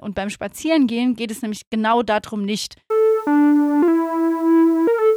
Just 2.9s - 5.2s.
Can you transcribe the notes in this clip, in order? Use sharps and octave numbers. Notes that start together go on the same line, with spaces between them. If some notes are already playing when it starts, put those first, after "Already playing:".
Already playing: A4
D4
F4
E4
A#4
A4